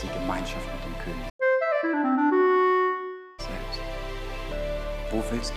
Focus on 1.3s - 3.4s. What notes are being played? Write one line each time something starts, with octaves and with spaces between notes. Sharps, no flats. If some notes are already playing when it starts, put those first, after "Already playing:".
C5
E5
D5
E4
D4
C4
D4
F#4